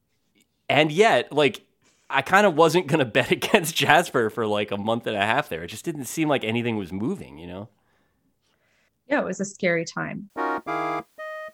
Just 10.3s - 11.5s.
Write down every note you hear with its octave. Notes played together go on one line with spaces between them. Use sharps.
C#4 D#4 F4 F#4 A#4
D#3 E4 G#4 F5 D6
D#5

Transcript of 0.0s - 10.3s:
And yet, like, I kind of wasn't going to bet against Jasper for like a month and a half there. It just didn't seem like anything was moving, you know? Yeah, it was a scary time.